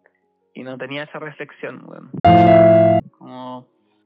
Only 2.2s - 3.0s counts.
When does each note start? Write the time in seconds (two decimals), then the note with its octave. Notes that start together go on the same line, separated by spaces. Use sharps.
2.25 A2 F3 F5
2.47 E5